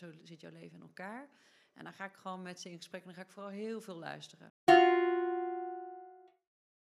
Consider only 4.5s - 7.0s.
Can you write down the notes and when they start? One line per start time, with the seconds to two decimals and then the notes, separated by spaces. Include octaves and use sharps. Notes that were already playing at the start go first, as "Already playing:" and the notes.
4.68 F4 F#4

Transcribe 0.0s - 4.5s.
zo zit jouw leven in elkaar. En dan ga ik gewoon met ze in gesprek en dan ga ik vooral heel veel luisteren.